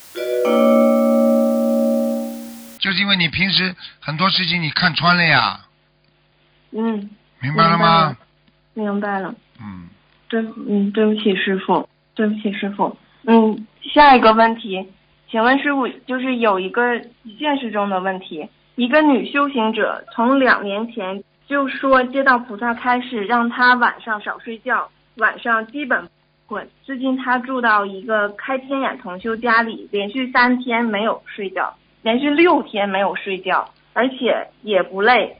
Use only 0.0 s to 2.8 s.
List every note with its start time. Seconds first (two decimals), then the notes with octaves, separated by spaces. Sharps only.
0.15 F4 F#4 B4 D5 D#5
0.45 A#3 D4 E4 C#5 D#5 G5